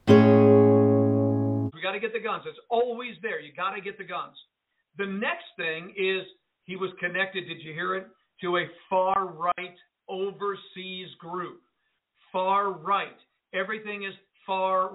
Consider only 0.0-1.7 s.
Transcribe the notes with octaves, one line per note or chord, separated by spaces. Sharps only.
A2 G#3 C#4 G#4 C#5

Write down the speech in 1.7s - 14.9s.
We got to get the guns. It's always there. You got to get the guns. The next thing is he was connected, did you hear it, to a far right overseas group. Far right. Everything is far